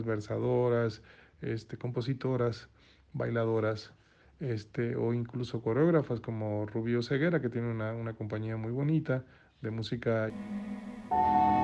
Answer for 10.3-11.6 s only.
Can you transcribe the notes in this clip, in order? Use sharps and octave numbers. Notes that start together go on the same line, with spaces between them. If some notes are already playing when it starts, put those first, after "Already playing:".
Already playing: A2 G#3 B3
E2 B2 G#3 D#4 F#4 F#5 A5
F#5 A5
A5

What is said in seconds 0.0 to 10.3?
versadoras, este, compositoras. bailadoras este, o incluso coreógrafas como Rubio Ceguera, que tiene una, una compañía muy bonita de música